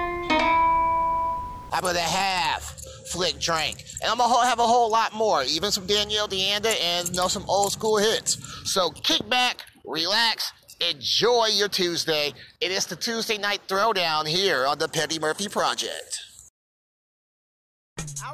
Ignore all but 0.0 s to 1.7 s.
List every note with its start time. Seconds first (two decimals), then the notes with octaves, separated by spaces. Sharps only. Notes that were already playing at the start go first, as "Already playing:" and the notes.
Already playing: F4
0.30 D#4
0.39 E4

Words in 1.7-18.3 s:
I'm gonna have Flick Drink. And I'm gonna have a whole lot more. Even some Danielle Deanda and you know some old school hits. So kick back, relax, enjoy your Tuesday. It is the Tuesday night throwdown here on the Petty Murphy Project. Al